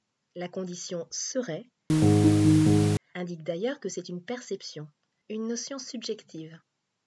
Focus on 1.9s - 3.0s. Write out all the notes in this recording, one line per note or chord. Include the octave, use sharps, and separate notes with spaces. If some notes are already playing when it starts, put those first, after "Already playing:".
Already playing: D#3
G#2
D#4
D#3
G#2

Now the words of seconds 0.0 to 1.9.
La condition serait